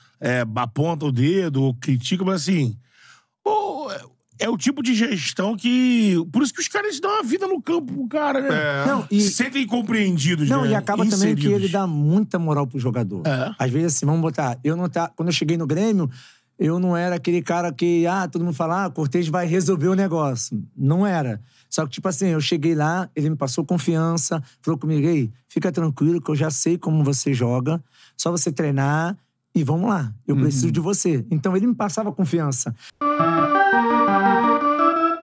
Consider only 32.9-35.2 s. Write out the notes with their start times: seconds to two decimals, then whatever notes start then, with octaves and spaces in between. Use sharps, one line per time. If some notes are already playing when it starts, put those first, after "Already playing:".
33.01 D4
33.19 E3
33.37 D4
33.55 G4
33.73 A#3
33.90 D4
34.08 G3
34.26 A#3
34.44 D4
34.61 D4
34.79 E4
34.96 E4